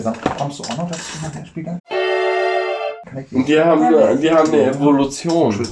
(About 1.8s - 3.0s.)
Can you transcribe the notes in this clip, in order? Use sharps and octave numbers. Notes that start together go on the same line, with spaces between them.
F#4 A4 D5 E5 F5 G5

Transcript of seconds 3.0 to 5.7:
Kann ich die haben, die haben eine Evolution.